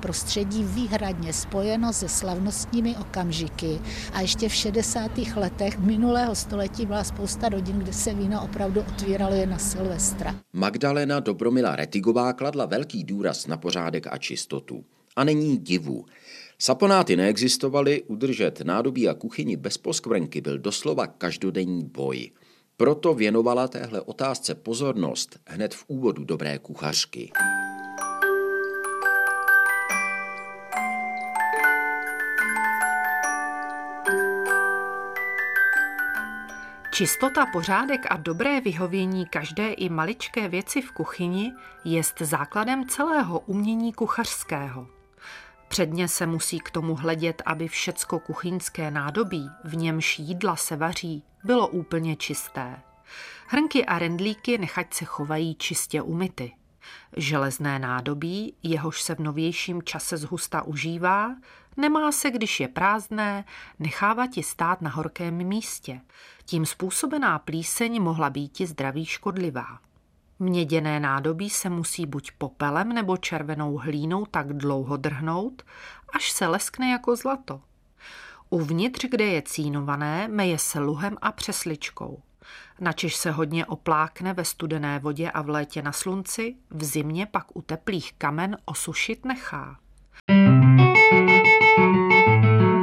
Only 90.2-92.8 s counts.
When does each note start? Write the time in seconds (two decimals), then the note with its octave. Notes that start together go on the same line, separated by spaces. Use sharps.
90.29 G3
90.46 C3
90.62 C3
90.78 F#4
90.95 A4
91.11 F#3
91.28 A4
91.44 A4
91.61 A4
91.77 F#3
91.94 F#3
92.10 A4
92.26 A2
92.43 A3
92.60 F#3